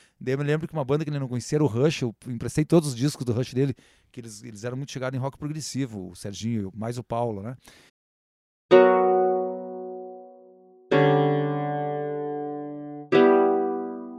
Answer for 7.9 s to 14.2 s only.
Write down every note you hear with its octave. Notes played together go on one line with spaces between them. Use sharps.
F#3 B3 F#4 A#4
D3 G3 C#4
G3 B3 E4 G4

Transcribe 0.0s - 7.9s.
Daí eu me lembro que uma banda que ele não conhecia era o Rush. Eu emprestei todos os discos do Rush dele, que eles, eles eram muito chegados em rock progressivo. O Serginho, mais o Paulo, né?